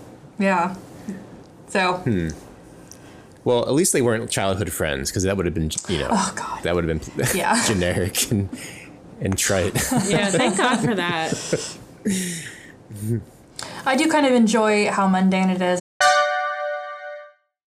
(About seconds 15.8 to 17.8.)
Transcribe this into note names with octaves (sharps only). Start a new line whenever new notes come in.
D5 F#5 F#6 G6 A#6 C7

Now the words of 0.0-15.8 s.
yeah. So, Hmm. Well, at least they weren't childhood friends because that would have been, you know, Oh, God. that would have been Yeah. generic and and trite. yeah, thank God for that. I do kind of enjoy how mundane it is.